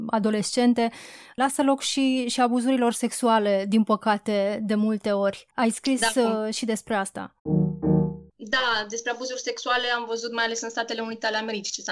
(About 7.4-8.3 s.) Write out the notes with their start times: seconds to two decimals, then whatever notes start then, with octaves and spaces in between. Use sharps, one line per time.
7.45 D#2 D#3 F#3
7.82 D#2 D#3 F#3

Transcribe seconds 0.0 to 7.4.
Adolescente, lasă loc și, și abuzurilor sexuale, din păcate, de multe ori. Ai scris da, și despre asta.